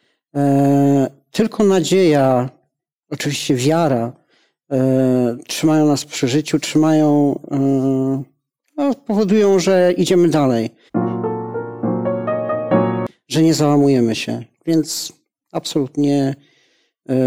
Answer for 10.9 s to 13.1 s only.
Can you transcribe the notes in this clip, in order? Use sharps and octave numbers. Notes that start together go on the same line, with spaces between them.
A#2 F#3 F4
F#4
F4
A4
A#4
A#2 F#3 C5
C#5
D#5
D#5
A#2 F#3 C#5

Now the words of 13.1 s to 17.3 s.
że nie załamujemy się. Więc absolutnie